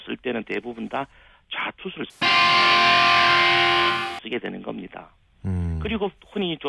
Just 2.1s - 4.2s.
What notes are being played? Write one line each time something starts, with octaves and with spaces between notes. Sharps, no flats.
F4 G4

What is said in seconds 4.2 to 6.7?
쓰게 되는 겁니다. 음. 그리고 흔히 저